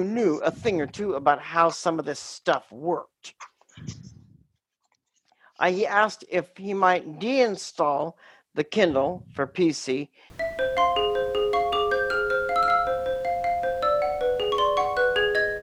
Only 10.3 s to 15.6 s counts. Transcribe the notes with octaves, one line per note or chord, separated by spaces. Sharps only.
E5
C5
F5 C6
G#4
C5
G#4
F5 C#6
G#4 D6
C5 G6
G#4 F6
C5 F6
F5
E6
F6
F5 E6
C5
C5
F5
F5
C5
D5 E6
F#5
B4
G#4
C#6
D5 C6
F#5 C#6
B4 F#6
G#4 G#6
D#5 G#6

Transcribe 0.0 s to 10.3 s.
knew a thing or two about how some of this stuff worked. I asked if he might deinstall the Kindle for PC,